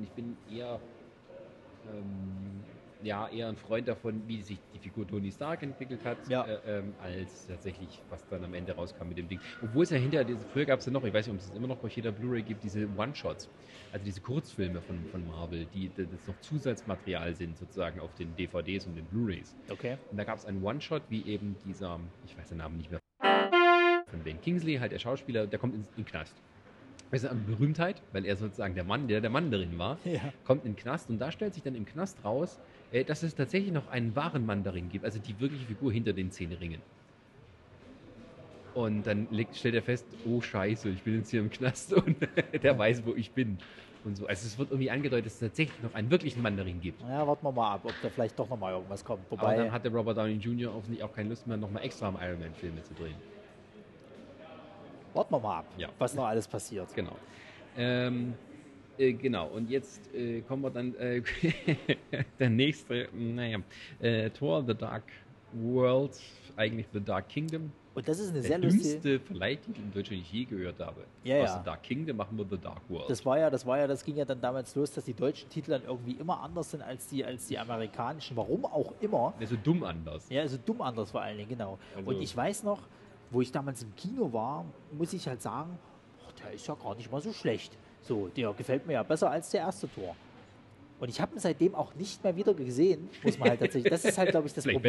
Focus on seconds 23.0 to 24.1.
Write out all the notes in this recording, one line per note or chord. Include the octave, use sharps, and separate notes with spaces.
G3 A3 B3 C4 D4
F4